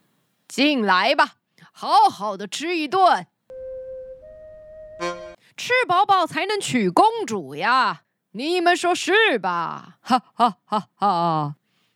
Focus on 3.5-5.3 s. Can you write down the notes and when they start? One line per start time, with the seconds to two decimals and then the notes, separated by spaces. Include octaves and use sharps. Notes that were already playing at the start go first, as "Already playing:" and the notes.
Already playing: C5
4.22 D#5
5.01 F3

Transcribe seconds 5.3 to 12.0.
吃饱饱才能娶公主呀！你们说是吧？”哈哈哈哈。